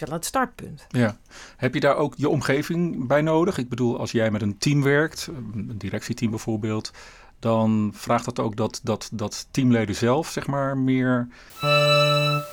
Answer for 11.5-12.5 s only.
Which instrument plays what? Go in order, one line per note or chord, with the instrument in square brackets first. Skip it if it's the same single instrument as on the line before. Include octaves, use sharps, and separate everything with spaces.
[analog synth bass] D3 [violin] D5 [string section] E6